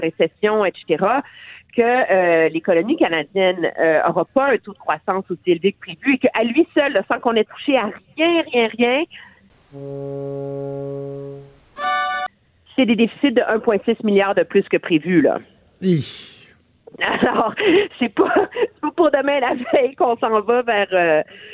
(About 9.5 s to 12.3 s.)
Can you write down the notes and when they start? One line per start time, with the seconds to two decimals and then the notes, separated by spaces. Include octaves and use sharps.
9.73 C#3
11.77 D5 F#5